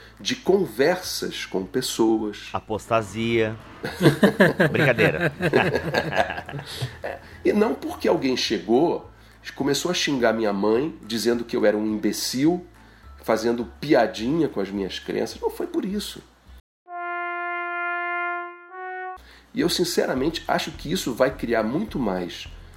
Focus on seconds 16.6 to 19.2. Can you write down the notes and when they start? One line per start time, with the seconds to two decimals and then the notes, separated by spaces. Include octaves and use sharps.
16.89 F4
18.71 F#4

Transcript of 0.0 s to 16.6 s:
de conversas com pessoas. Apostasia. Brincadeira. é, e não porque alguém chegou, começou a xingar minha mãe, dizendo que eu era um imbecil, fazendo piadinha com as minhas crenças. Não foi por isso.